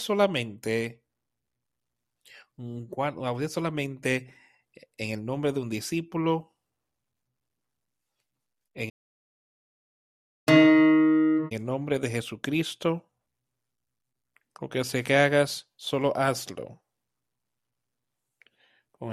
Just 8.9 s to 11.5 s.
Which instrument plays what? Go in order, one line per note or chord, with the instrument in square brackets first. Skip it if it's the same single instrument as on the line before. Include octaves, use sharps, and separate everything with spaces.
[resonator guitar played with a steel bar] D#3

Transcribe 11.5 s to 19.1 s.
el nombre de Jesucristo, lo que sea que hagas, solo hazlo. Con